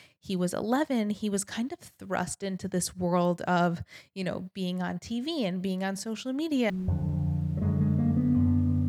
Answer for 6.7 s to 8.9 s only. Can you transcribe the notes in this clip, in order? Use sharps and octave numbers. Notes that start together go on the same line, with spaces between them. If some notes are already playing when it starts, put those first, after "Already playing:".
Already playing: F#3
F2 D3
F#3
F#2 D3 G#3
G#3
A#3
B3
F#2 D3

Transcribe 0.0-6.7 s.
he was 11 he was kind of thrust into this world of you know being on TV and being on social media.